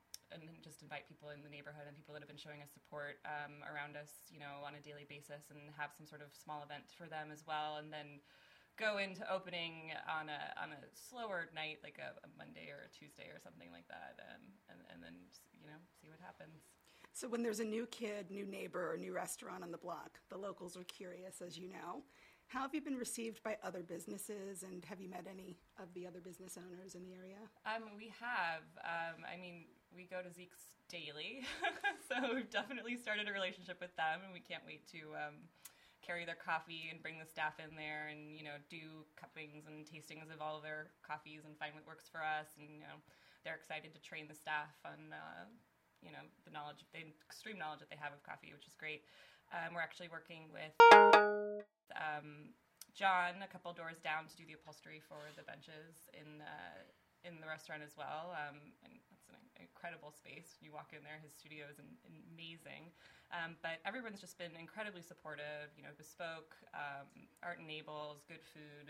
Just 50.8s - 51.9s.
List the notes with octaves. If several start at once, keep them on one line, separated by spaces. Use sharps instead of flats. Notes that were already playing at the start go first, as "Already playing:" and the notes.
Already playing: A#4
G#3
G#3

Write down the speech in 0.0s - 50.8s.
and just invite people in the neighborhood and people that have been showing us support um, around us, you know, on a daily basis, and have some sort of small event for them as well, and then go into opening on a on a slower night, like a, a Monday or a Tuesday or something like that, um, and and then you know see what happens. So when there's a new kid, new neighbor, or new restaurant on the block, the locals are curious, as you know. How have you been received by other businesses, and have you met any of the other business owners in the area? Um, we have. Um, I mean, we go to Zeke's daily, so we've definitely started a relationship with them, and we can't wait to um, carry their coffee and bring the staff in there, and you know, do cuppings and tastings of all of their coffees and find what works for us. And you know, they're excited to train the staff on, uh, you know, the knowledge, the extreme knowledge that they have of coffee, which is great. Um, we're actually working with.